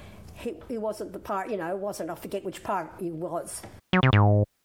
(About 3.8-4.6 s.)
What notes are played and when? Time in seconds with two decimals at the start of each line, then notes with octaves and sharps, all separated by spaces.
3.93 F#3
4.03 C3
4.13 G#2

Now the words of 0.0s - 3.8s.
he, he wasn't the part, you know, it wasn't, I forget which part he was.